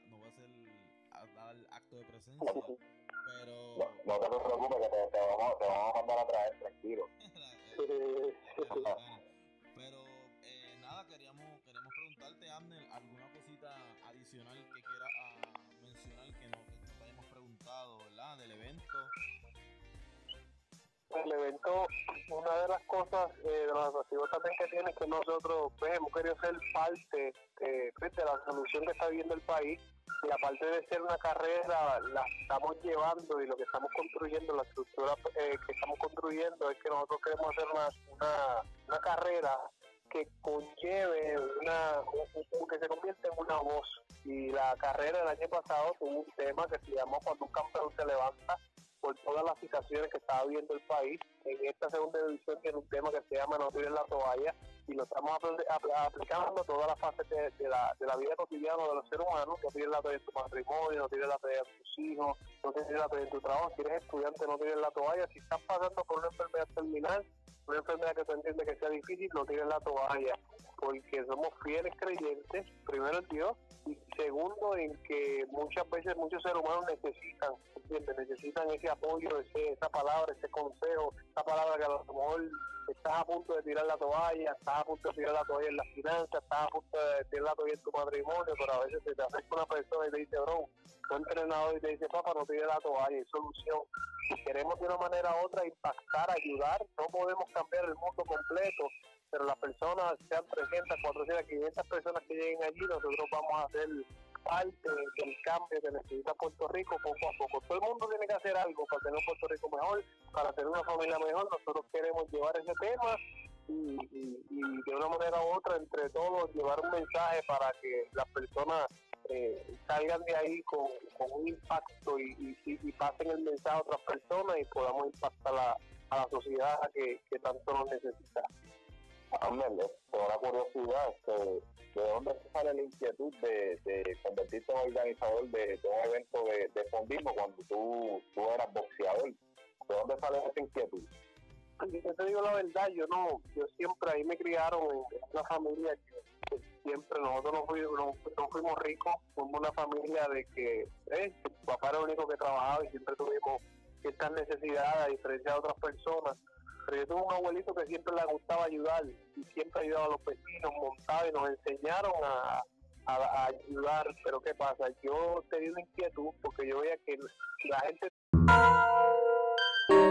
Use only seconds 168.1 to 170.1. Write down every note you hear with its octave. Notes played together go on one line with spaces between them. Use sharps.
E2
A#4 B4 F5 B5 F6
G6
G3 D#4 C#5 A#5